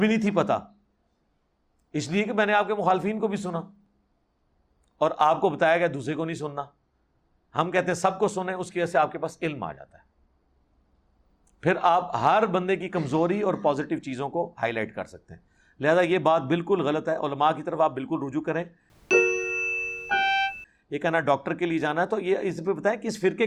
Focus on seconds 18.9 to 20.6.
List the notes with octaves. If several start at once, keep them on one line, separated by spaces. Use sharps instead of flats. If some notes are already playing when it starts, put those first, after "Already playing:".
F#4 A#4 E7
G5 F#6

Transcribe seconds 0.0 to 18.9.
بھی نہیں تھی پتا۔ اس لیے کہ میں نے آپ کے مخالفین کو بھی سنا۔ اور آپ کو بتایا گیا، دوسرے کو نہیں سننا۔ ہم کہتے ہیں، سب کو سنیں، اس کی وجہ سے آپ کے پاس علم آ جاتا ہے۔ پھر آپ ہر بندے کی کمزوری اور پازیٹیو چیزوں کو ہائی لائٹ کر سکتے ہیں۔ لہذا یہ بات بالکل غلط ہے، علماء کی طرف آپ بالکل رجوع کریں۔